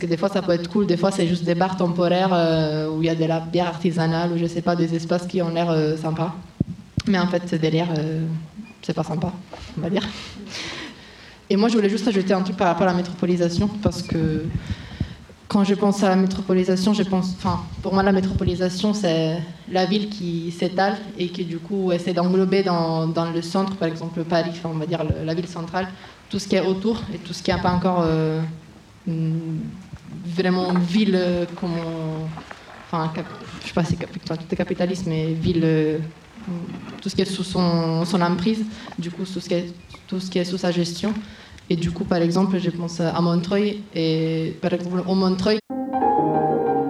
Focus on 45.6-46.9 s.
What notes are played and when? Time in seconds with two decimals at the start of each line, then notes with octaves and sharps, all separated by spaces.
45.70 C4
45.86 C4
45.93 G5
46.01 A#3 G#5
46.18 D#3
46.34 A#3 G5
46.50 A#3
46.66 C#3 G5